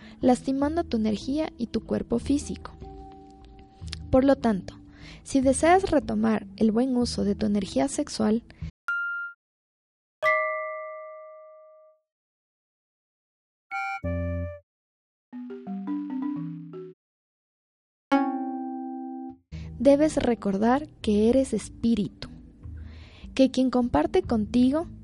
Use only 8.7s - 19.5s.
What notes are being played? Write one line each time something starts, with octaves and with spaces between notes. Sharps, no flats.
F6
D#5 D6 B6 C7
G5 F6 F#6 C#7
F2 D5
B3
G4
G3
D4
C4
D4
E3
F#4
C4 C#4 E4 G5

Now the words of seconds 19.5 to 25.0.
debes recordar que eres espíritu, que quien comparte contigo